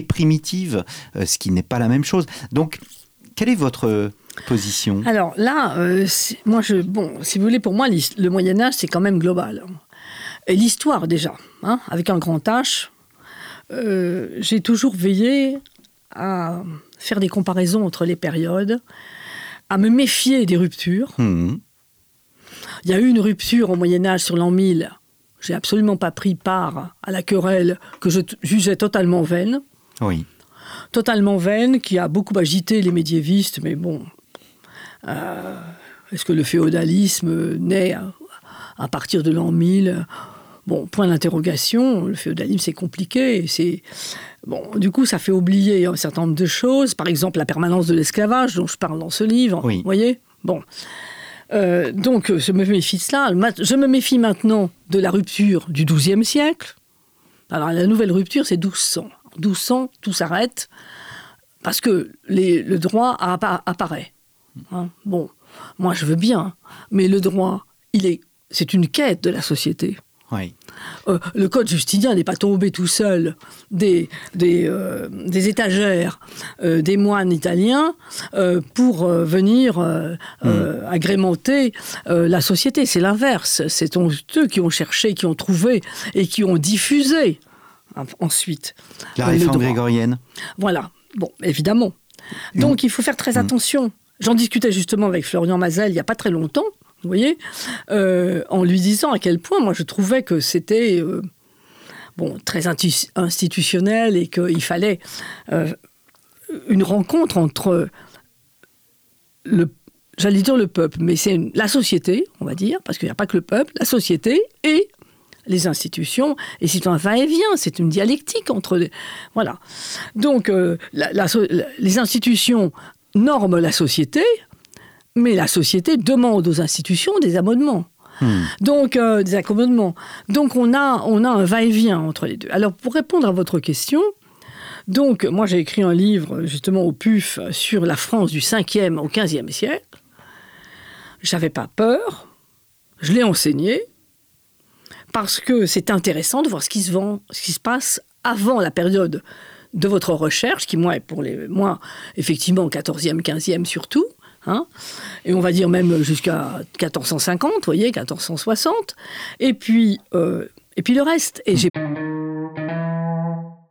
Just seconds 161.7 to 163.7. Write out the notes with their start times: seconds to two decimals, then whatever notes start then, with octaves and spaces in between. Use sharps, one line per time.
161.76 D#3
161.85 D3
161.96 D#3
162.57 D#3
162.68 E3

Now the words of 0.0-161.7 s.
primitive, ce qui n'est pas la même chose. Donc, quelle est votre position Alors là, euh, moi, je, bon, si vous voulez, pour moi, le Moyen Âge, c'est quand même global. Et l'histoire déjà, hein, avec un grand H, euh, j'ai toujours veillé à faire des comparaisons entre les périodes, à me méfier des ruptures. Hmm, Il y a eu une rupture au Moyen Âge sur l'an 1000 j'ai absolument pas pris part à la querelle que je jugeais totalement vaine, Oui. totalement vaine, qui a beaucoup agité les médiévistes, mais bon, est-ce que le féodalisme naît à, à partir de l'an 1000 Bon, point d'interrogation, le féodalisme c'est compliqué, c'est bon. Du coup, ça fait oublier un certain nombre de choses, par exemple la permanence de l'esclavage dont je parle dans ce livre. Oui. Vous voyez, bon. Euh, donc, je me méfie de cela. Je me méfie maintenant de la rupture du XIIe siècle. Alors, la nouvelle rupture, c'est 1200. 1200, tout s'arrête parce que les- le droit appa- apparaît. Hein, bon, moi, je veux bien, mais le droit, il est, c'est une quête de la société. Oui. Euh, le code justinien n'est pas tombé tout seul des, des, euh, des étagères euh, des moines italiens pour venir euh, agrémenter la société. C'est l'inverse. C'est eux qui ont cherché, qui ont trouvé et qui ont diffusé en- ensuite. La réforme grégorienne. Voilà, bon, évidemment. Donc il faut faire très attention. J'en discutais justement avec Florian Mazel il n'y a pas très longtemps, vous voyez, euh, en lui disant à quel point moi je trouvais que c'était euh, bon, très institutionnel et qu'il fallait euh, une rencontre entre le j'allais dire le peuple, mais c'est la société, on va dire, parce qu'il n'y a pas que le peuple, la société et les institutions, et c'est un va-et-vient, c'est une dialectique entre les... Voilà. Donc, les institutions norment la société, mais la société demande aux institutions des amendements. Hmm. Donc, euh, des accommodements. Donc, on a, on a un va-et-vient entre les deux. Alors, pour répondre à votre question, donc, moi, j'ai écrit un livre, justement, au PUF, sur la France du 5e au 15e siècle. J'avais pas peur. Je l'ai enseigné. Parce que c'est intéressant de voir ce qui se vend, ce qui se passe avant la période de votre recherche, qui, moi, est pour les, moi, effectivement, 14e, 15e surtout. Hein, et on va dire même jusqu'à 1450, vous voyez, 1460. Et puis, euh, et puis le reste. Et j'ai